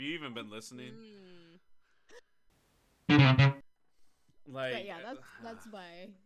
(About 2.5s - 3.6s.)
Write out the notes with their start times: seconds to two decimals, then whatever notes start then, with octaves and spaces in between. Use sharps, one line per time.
3.10 D3
3.18 C#3
3.25 C3
3.39 C#3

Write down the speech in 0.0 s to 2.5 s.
you even been listening? Mm.